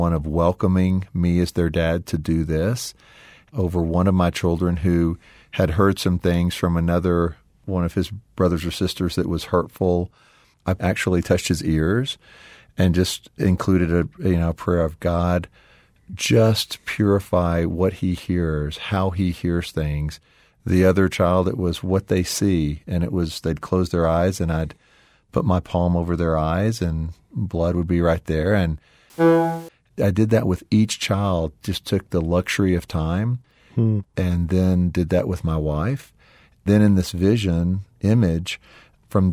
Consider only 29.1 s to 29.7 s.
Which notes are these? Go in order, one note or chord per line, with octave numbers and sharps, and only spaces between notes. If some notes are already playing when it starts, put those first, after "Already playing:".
E3